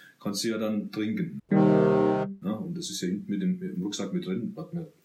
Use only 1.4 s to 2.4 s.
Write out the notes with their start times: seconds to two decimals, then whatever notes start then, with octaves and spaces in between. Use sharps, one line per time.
1.51 D#2 C3 D#3 G3